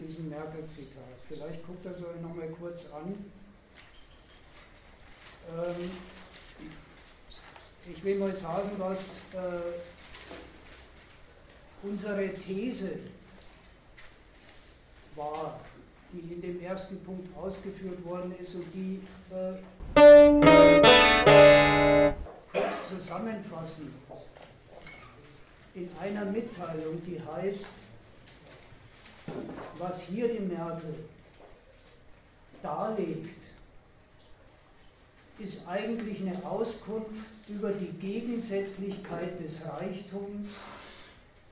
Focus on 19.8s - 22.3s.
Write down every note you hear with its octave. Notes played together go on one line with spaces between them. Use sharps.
D4
E2 D#4
A3 B3
D3 G#3